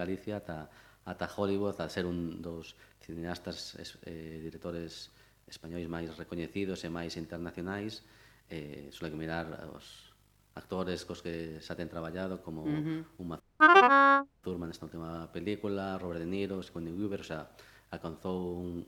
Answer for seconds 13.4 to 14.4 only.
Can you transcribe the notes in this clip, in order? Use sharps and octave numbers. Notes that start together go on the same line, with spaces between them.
D#4
F4
G4
B3
C#4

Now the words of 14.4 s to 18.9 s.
Thurman nesta última película Robert De Niro, Sigourney Weaver o sea, alcanzou un,